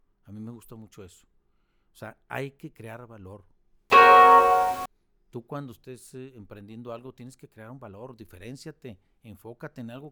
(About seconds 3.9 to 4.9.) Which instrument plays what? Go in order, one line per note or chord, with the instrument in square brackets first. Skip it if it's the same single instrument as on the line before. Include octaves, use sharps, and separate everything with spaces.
[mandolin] C4 F#4 A#4 C#5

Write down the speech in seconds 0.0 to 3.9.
A mí me gusta mucho eso. O sea, hay que crear valor.